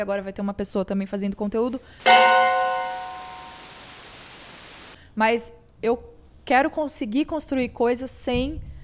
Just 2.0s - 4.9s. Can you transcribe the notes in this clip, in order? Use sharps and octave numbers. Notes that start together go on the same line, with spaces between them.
C5 F#5 A#5 C6